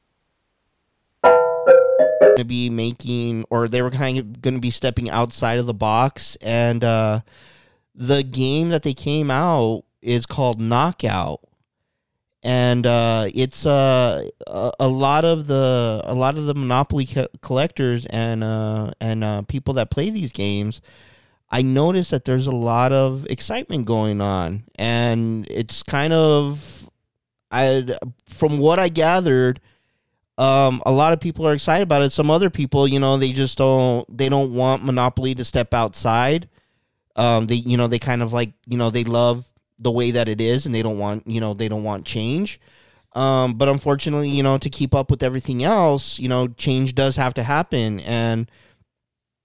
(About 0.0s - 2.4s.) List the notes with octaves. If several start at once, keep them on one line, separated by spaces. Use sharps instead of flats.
B4 E5 F#5 G5 A5 B5
B4 C5 F#5
D#5
G#4 A#4 C5 D5 D#5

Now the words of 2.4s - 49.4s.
to be making or they were kind of going to be stepping outside of the box and uh the game that they came out is called Knockout and uh, it's uh, a, a lot of the a lot of the Monopoly co- collectors and uh, and uh, people that play these games. I noticed that there's a lot of excitement going on, and it's kind of, I from what I gathered, um, a lot of people are excited about it. Some other people, you know, they just don't they don't want Monopoly to step outside. Um, they you know they kind of like you know they love the way that it is and they don't want you know they don't want change um, but unfortunately you know to keep up with everything else you know change does have to happen and